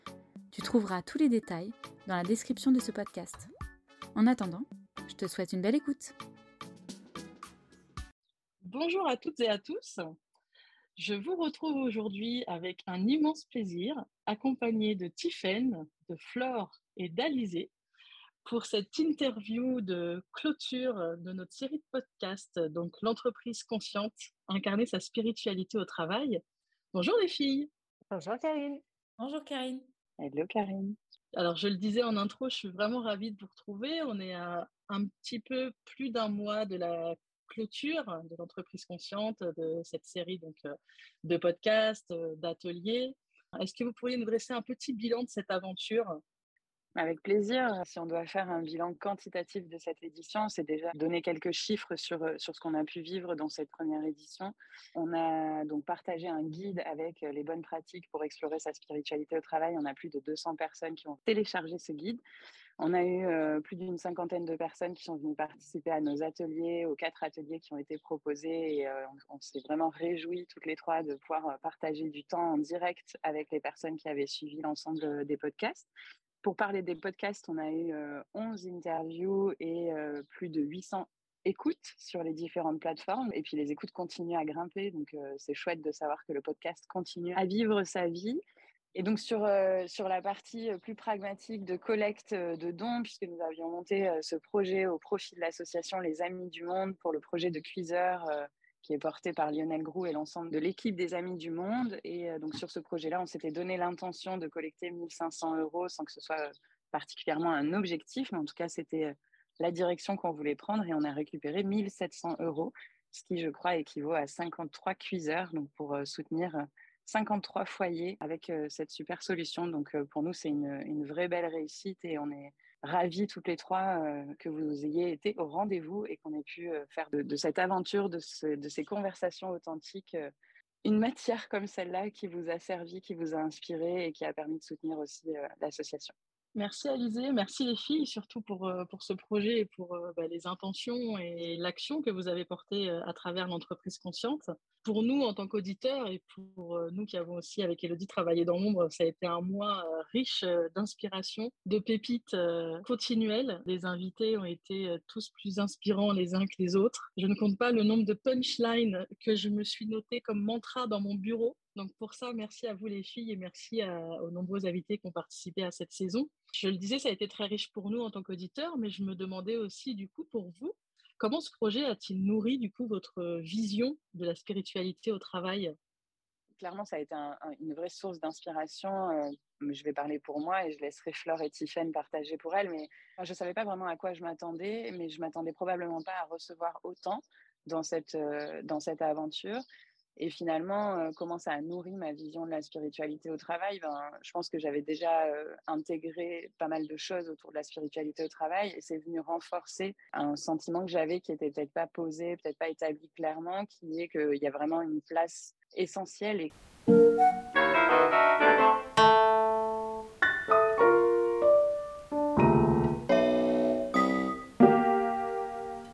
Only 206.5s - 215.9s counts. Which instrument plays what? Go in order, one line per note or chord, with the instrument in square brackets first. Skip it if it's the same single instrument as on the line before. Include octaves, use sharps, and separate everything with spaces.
[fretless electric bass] F#3 A#3 D4 [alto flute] A#4
[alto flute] F#5
[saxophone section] D#2 E4 F4 C#5
F3 E4 A#4 E5
B2 D#3 E3 D#4 F#4
D4 D#4 F#4 A#4 E5
D#2 B2 D3 A3 D4 D5
A3 C4
[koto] A3
[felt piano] F#6 A6 A#6
A4 E5 D#6
F4 A#4 A#5 C#6
D5
D4
D#1 C#2 C3 A3 A#5 D#7
[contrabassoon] B1 [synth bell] C#5 E5
[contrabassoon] C2 [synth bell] D#6 B6
[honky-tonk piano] A#3 G4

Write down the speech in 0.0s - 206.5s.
Tu trouveras tous les détails dans la description de ce podcast. En attendant, je te souhaite une belle écoute. Bonjour à toutes et à tous. Je vous retrouve aujourd'hui avec un immense plaisir, accompagné de Tiffaine, de Flore et d'Alizé, pour cette interview de clôture de notre série de podcasts, donc l'entreprise consciente, incarner sa spiritualité au travail. Bonjour les filles. Bonjour Karine. Bonjour Karine. Hello Karine. Alors je le disais en intro, je suis vraiment ravie de vous retrouver. On est à un petit peu plus d'un mois de la clôture de l'entreprise consciente, de cette série donc, euh, de podcasts, euh, d'ateliers. Est-ce que vous pourriez nous dresser un petit bilan de cette aventure? Avec plaisir. Si on doit faire un bilan quantitatif de cette édition, c'est déjà donner quelques chiffres sur, euh, ce qu'on a pu vivre dans cette première édition. On a donc partagé un guide avec les bonnes pratiques pour explorer sa spiritualité au travail. On a plus de 200 personnes qui ont téléchargé ce guide. On a eu euh, plus d'une cinquantaine de personnes qui sont venues participer à nos ateliers, aux quatre ateliers qui ont été proposés. Et euh, on, s'est vraiment réjouis toutes les trois de pouvoir partager du temps en direct avec les personnes qui avaient suivi l'ensemble des podcasts. Pour parler des podcasts, on a eu 11 euh, interviews et euh, plus de 800 écoutes sur les différentes plateformes. Et puis les écoutes continuent à grimper. Donc euh, c'est chouette de savoir que le podcast continue à vivre sa vie. Et donc sur, sur la partie plus pragmatique de collecte de dons, puisque nous avions monté ce projet au profit de l'association Les Amis du Monde pour le projet de cuiseur qui est porté par Lionel Groux et l'ensemble de l'équipe des Amis du Monde. Et euh, donc sur ce projet-là, on s'était donné l'intention de collecter 1500 euros sans que ce soit euh, particulièrement un objectif, mais en tout cas, c'était euh, la direction qu'on voulait prendre et on a récupéré 1700 euros, ce qui, je crois, équivaut à 53 cuiseurs, donc pour soutenir 53 foyers avec cette super solution. Donc pour nous, c'est une, une, vraie belle réussite et on est ravis toutes les trois euh, que vous ayez été au rendez-vous et qu'on ait pu euh, faire de, cette aventure, de, ces conversations authentiques, euh, une matière comme celle-là qui vous a servi, qui vous a inspiré et qui a permis de soutenir aussi l'association. Merci Alizé, merci les filles surtout pour, euh, pour ce projet et pour euh, bah, les intentions et l'action que vous avez portée euh, à travers l'entreprise consciente. Pour nous en tant qu'auditeurs et pour nous qui avons aussi avec Elodie travaillé dans l'ombre, ça a été un mois riche d'inspiration, de pépites continuelles. Les invités ont été tous plus inspirants les uns que les autres. Je ne compte pas le nombre de punchlines que je me suis noté comme mantra dans mon bureau donc pour ça, merci à vous les filles et merci aux nombreux invités qui ont participé à cette saison. Je le disais, ça a été très riche pour nous en tant qu'auditeurs, mais je me demandais aussi du coup pour vous, comment ce projet a-t-il nourri du coup votre vision de la spiritualité au travail? Clairement, ça a été une vraie source d'inspiration. Euh, je vais parler pour moi et je laisserai Fleur et Tiffen partager pour elles. Mais je ne savais pas vraiment à quoi je m'attendais, mais je m'attendais probablement pas à recevoir autant dans cette, euh, dans cette aventure. Et finalement, euh, comment ça a nourri ma vision de la spiritualité au travail? Ben, Je pense que j'avais déjà euh, intégré pas mal de choses autour de la spiritualité au travail et c'est venu renforcer un sentiment que j'avais qui n'était peut-être pas posé, peut-être pas établi clairement, qui est qu'il y a vraiment une place essentielle et